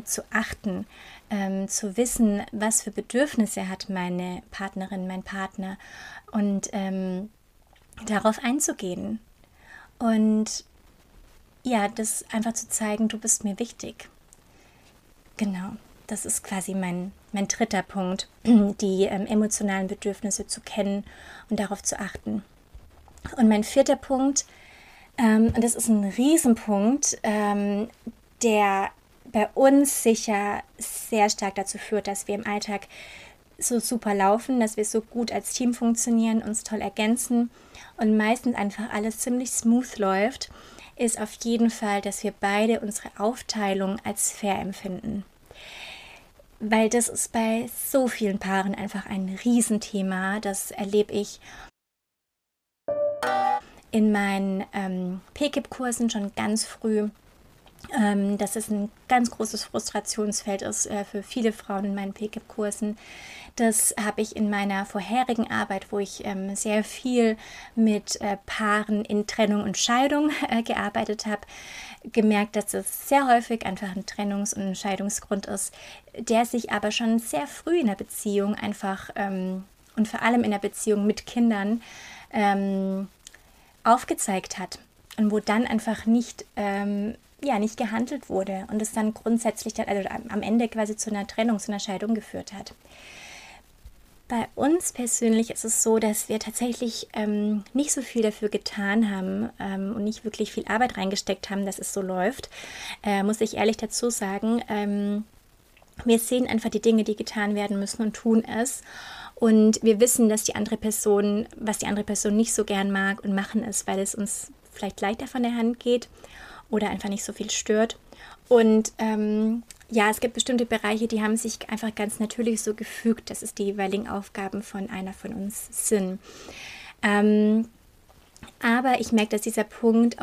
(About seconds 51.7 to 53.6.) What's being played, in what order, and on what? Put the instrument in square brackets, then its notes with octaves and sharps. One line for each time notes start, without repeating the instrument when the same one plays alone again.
[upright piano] D5
[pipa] B2 G4
[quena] G#5